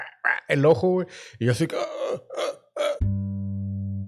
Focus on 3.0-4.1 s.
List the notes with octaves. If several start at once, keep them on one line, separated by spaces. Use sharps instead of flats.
G2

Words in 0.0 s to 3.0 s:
el ojo, güey. Y yo así ah, ah,